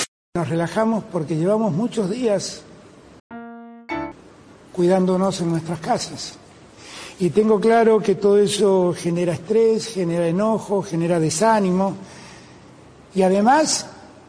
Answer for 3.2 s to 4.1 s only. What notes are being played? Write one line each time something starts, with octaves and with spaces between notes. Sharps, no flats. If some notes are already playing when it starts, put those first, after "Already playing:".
A#3
C#2 D4 E4 A5 C#7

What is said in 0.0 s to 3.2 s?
Nos relajamos porque llevamos muchos días